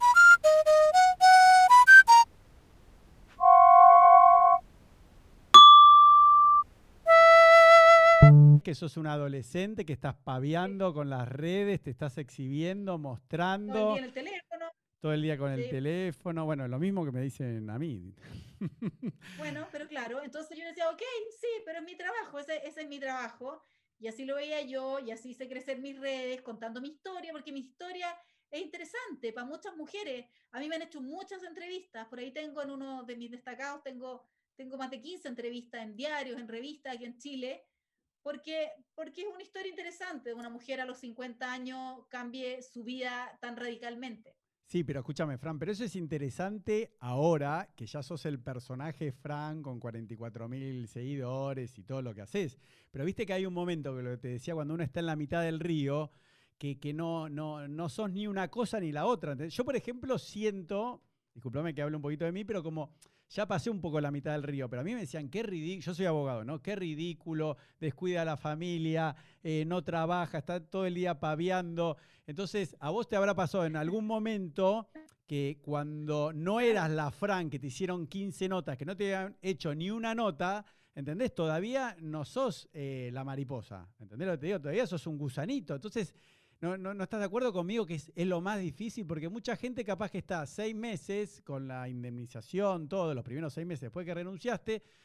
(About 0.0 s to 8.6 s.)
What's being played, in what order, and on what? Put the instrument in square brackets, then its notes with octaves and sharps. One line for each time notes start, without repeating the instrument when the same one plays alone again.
[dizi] B5
F6
D#5
D#5
F#5
F#5
B5
G6
A#5
[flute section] F5 F#5 C6 C#6
[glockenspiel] D6
[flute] E5
[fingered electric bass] D3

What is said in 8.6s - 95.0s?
Que sos un adolescente, que estás paviando con las redes, te estás exhibiendo, Todo el mostrando, día en el teléfono. todo el día con el teléfono. Bueno, lo mismo que me dicen a mí. Bueno, pero claro, entonces yo decía, ok, sí, pero es mi trabajo, ese, ese es mi trabajo. Y así lo veía yo, y así hice crecer mis redes, contando mi historia, porque mi historia es interesante para muchas mujeres. A mí me han hecho muchas entrevistas, por ahí tengo en uno de mis destacados, tengo, tengo más de 15 entrevistas en diarios, en revistas aquí en Chile, porque, porque es una historia interesante de una mujer a los 50 años cambie su vida tan radicalmente. Sí, pero escúchame, Fran, pero eso es interesante ahora que ya sos el personaje Fran con 44 mil seguidores y todo lo que haces. Pero viste que hay un momento que lo que te decía cuando uno está en la mitad del río, que, que no, no, no sos ni una cosa ni la otra. Yo, por ejemplo, siento, discúlpame que hable un poquito de mí, pero como ya pasé un poco la mitad del río, pero a mí me decían, qué ridículo, yo soy abogado, ¿no? Qué ridículo, descuida a la familia, eh, no trabaja, está todo el día paviando. Entonces, a vos te habrá pasado en algún momento que cuando no eras la Fran, que te hicieron 15 notas, que no te habían hecho ni una nota, ¿entendés? Todavía no sos eh, la mariposa, ¿entendés lo que te digo? Todavía sos un gusanito. Entonces, no, no, estás de acuerdo conmigo que es, lo más difícil? Porque mucha gente capaz que está seis meses con la indemnización, todos los primeros seis meses después que renunciaste,